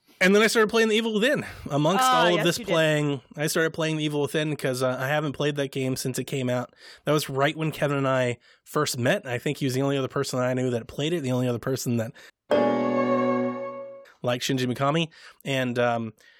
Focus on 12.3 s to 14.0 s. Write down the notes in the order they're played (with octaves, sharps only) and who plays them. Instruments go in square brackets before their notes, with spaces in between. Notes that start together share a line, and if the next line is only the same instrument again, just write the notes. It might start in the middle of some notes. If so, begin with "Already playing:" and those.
[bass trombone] B2 [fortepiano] G#3 A#3 D4 [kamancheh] C#5 [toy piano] D5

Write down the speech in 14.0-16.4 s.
liked Shinji Mikami. And, um,